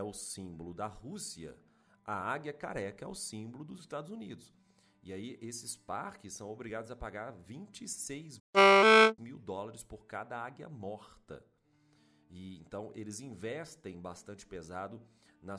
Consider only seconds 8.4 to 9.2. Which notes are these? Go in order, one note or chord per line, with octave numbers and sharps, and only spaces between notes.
G3
A3